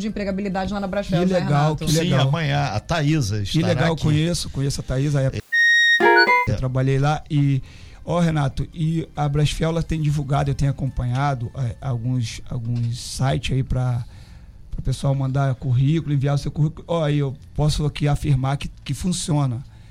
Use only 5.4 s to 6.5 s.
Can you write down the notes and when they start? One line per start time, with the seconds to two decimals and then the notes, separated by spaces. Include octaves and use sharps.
5.52 A#6
6.00 F4 G#4 A#4
6.16 F#6
6.27 B4 C7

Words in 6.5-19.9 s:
que eu trabalhei lá e Ó, oh, Renato, e a Brasfel tem divulgado, eu tenho acompanhado é, alguns, alguns sites aí para o pessoal mandar currículo, enviar o seu currículo. Ó, oh, eu posso aqui afirmar que, que funciona